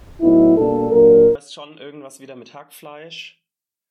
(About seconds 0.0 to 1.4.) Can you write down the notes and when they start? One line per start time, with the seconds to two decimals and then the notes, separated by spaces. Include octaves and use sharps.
0.21 A2 F#3 B3 D#4 E4
0.56 B2 G3 A#3 D4 A4
0.91 A#2 F#3 A#3 D4 A#4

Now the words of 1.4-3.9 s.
ist schon irgendwas wieder mit Hackfleisch